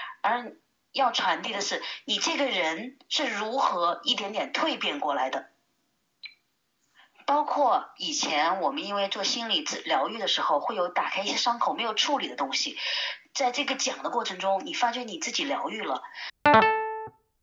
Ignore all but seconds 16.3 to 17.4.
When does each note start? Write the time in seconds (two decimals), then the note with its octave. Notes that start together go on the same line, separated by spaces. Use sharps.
16.46 D4
16.54 A3
16.62 A4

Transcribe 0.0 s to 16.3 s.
而要传递的是你这个人是如何一点点蜕变过来的。包括以前我们因为做心理治疗愈的时候，会有打开一些伤口没有处理的东西，在这个讲的过程中，你发觉你自己疗愈了。